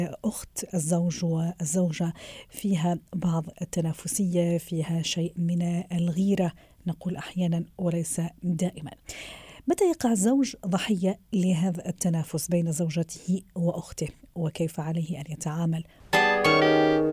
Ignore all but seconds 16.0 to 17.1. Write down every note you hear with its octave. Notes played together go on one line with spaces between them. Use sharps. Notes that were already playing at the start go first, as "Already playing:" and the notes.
G3 B3 G#4 A5
D#3 C#4 C#6
G4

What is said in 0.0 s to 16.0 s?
أخت الزوج والزوجة فيها بعض التنافسية فيها شيء من الغيرة نقول أحيانا وليس دائما. متى يقع الزوج ضحية لهذا التنافس بين زوجته وأخته؟ وكيف عليه أن يتعامل